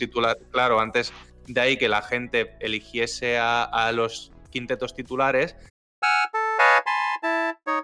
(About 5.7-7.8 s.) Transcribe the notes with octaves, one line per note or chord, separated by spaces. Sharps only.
F#5 G#5 E6 F6
A4
B4 C#5 D#5 F5 G#5 A5
G#5 A5 B5 C6
E4 A5
D#4 C#5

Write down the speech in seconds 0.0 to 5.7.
titular- claro, antes de ahí que la gente eligiese a, a los quintetos titulares,